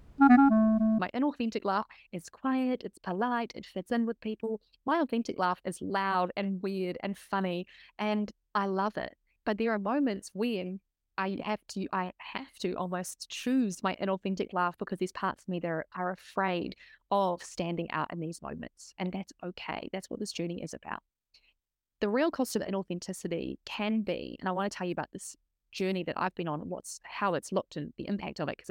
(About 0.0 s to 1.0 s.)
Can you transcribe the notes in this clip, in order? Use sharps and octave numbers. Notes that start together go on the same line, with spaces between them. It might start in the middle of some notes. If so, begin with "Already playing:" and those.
C#4
B3
C#4
A3
A3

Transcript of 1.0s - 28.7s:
My inauthentic laugh is quiet, it's polite, it fits in with people. My authentic laugh is loud and weird and funny, and I love it. But there are moments when I have to, I have to almost choose my inauthentic laugh because there's parts of me that are, are afraid of standing out in these moments. And that's okay. That's what this journey is about. The real cost of inauthenticity can be, and I want to tell you about this journey that I've been on, what's how it's looked and the impact of it, because